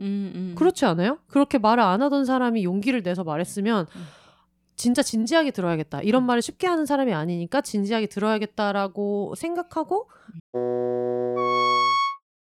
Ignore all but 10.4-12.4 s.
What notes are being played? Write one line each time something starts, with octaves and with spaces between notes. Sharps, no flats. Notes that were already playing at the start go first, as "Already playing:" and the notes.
B2
C#6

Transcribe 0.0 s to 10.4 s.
음, 음. 그렇지 않아요? 그렇게 말을 안 하던 사람이 용기를 내서 말했으면 음. 진짜 진지하게 들어야겠다. 이런 말을 쉽게 하는 사람이 아니니까 진지하게 들어야겠다라고 생각하고 음.